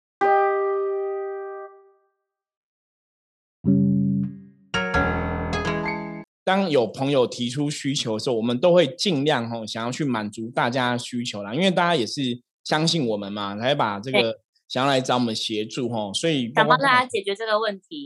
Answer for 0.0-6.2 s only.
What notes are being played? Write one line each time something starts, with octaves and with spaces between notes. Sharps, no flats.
G4 D#5
F#2 C#3 G3 C#4
F#3 A#4 C#5 F7
E1 C#4 F#5
G#4 G#5
E3 G#3
A5 C7 C#7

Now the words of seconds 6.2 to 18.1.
当有朋友提出需求的时候，我们都会尽量哈想要去满足大家的需求啦，因为大家也是相信我们嘛，来把这个。想要来找我们协助哈，所以想帮大家解决这个问题。